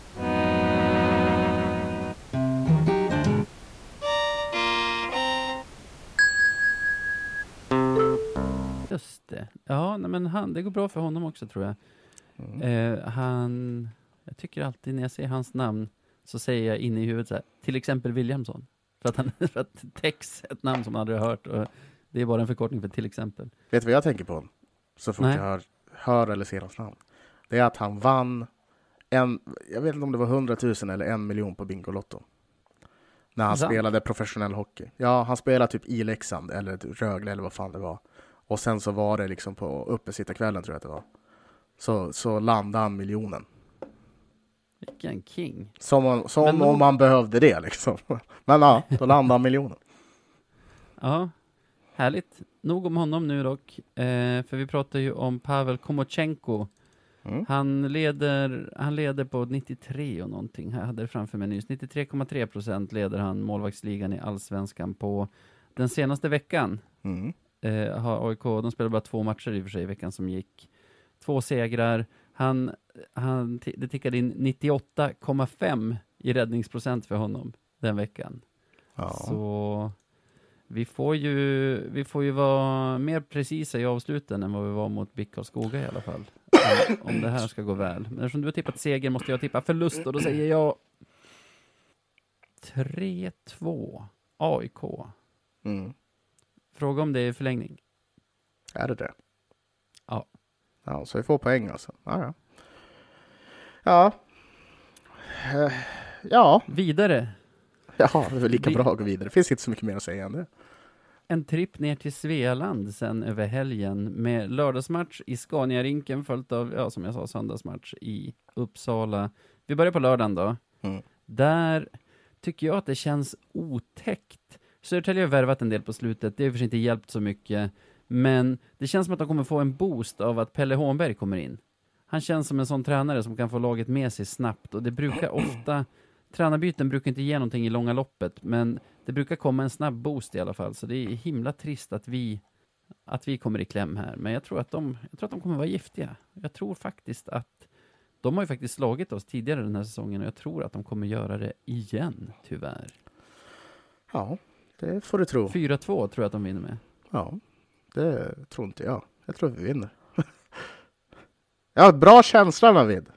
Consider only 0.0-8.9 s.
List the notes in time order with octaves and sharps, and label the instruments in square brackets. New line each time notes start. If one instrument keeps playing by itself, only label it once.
[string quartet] F2 G#2 F#3 B3 D#4
[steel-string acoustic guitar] C3
E2 D#3 F#3
F#3 D#4 G4
D2 D4 C5 D#5
G#2 B2 D3 G#3
[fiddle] D5 A#5
A#3 F4
C4 A#5
[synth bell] G#6
[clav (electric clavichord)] C3
[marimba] A4 E6
[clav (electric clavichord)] C2